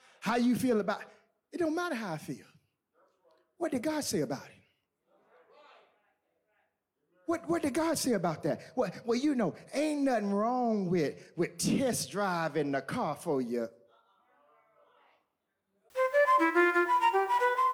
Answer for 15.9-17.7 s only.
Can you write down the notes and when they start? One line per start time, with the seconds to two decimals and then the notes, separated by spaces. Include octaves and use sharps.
15.95 C5
16.12 D5
16.26 C6
16.39 E4
16.54 F4
16.73 F4
16.87 B5
17.01 A#5
17.13 G4
17.28 B5
17.40 B4
17.56 C6